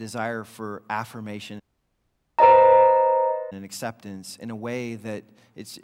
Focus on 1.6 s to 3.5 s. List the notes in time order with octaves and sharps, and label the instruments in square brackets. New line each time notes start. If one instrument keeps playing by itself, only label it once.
[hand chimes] B4 C5 D#5 A#5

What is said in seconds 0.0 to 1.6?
desire for affirmation